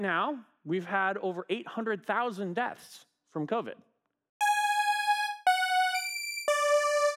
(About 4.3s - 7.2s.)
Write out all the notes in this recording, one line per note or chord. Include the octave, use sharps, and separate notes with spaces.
G#5
F#5
D7
D5